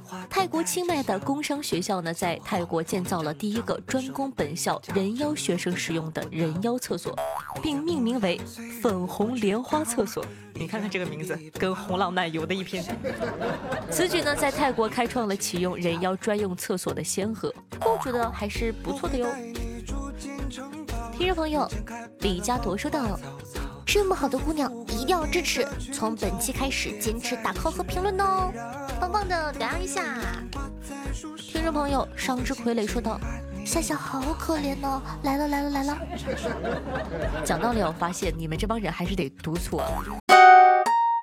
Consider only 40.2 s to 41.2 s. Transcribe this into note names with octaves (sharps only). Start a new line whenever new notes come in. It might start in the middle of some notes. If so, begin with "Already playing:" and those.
F#4 G4 D#5 F#5
A#5